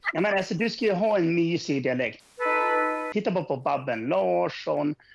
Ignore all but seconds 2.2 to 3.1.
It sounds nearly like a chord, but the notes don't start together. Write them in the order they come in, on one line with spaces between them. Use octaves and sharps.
B4 A4 D#4 F4